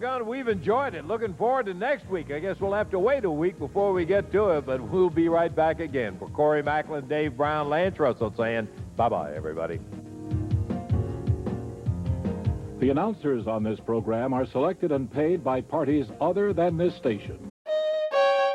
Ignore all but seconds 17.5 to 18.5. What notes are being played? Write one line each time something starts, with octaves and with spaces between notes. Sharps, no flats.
D#5
C#5 G5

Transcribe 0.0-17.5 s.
gun, we've enjoyed it. Looking forward to next week. I guess we'll have to wait a week before we get to it, but we'll be right back again. For Corey Maclin, Dave Brown, Lance Russell saying bye-bye, everybody. The announcers on this program are selected and paid by parties other than this station,